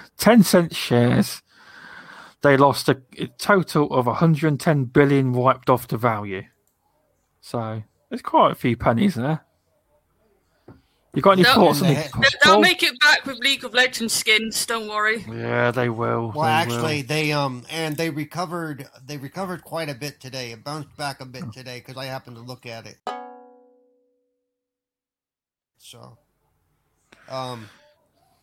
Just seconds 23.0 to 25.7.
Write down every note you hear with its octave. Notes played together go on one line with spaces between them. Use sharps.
B3 C#4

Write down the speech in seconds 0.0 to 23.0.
Tencent shares they lost a, a total of 110 billion wiped off the value. So there's quite a few pennies there. You got any No. thoughts on They- this? They- They'll make it back with League of Legends skins. Don't worry. Yeah, they will. Well, they actually, will. they um and they recovered. They recovered quite a bit today. It bounced back a bit today because I happened to look at it.